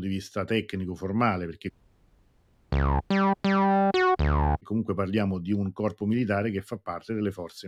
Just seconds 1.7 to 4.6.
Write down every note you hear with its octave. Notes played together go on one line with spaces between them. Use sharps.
C#2
G3
G3
F#4
D2